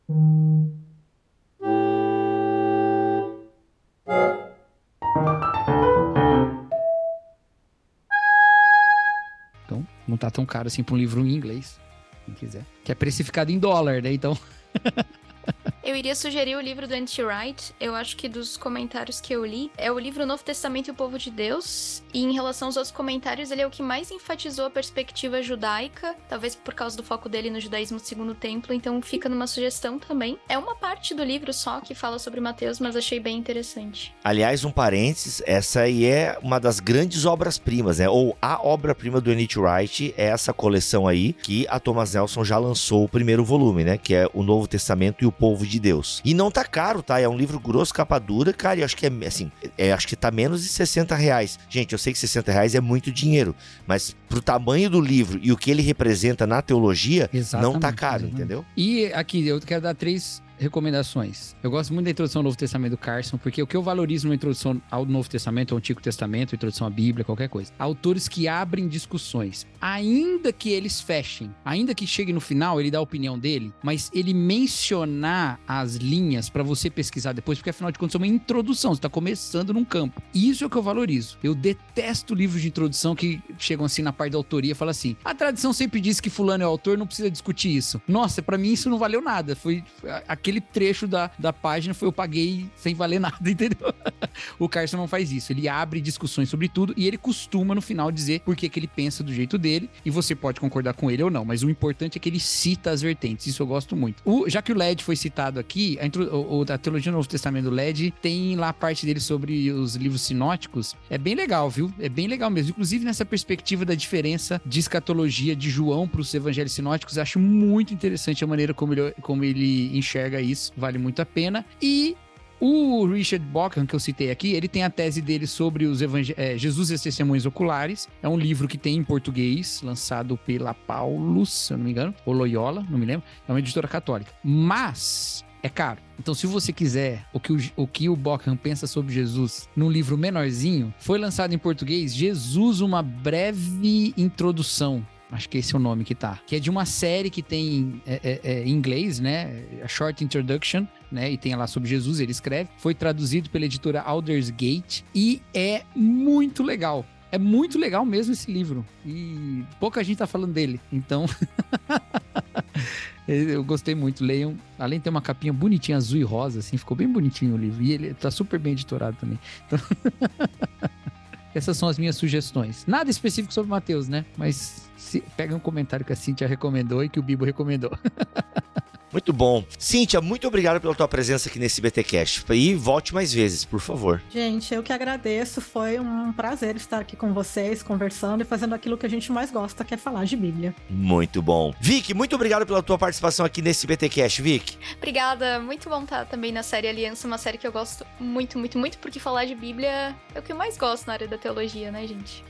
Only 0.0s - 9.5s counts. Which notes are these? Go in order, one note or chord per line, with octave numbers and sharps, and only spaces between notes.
D#3
A2 G4
G#2 B2 F#3 G#4 F5
A#5
D#3
D6
E6
A5
D2
B4
E2
D2
C3
E5
G#5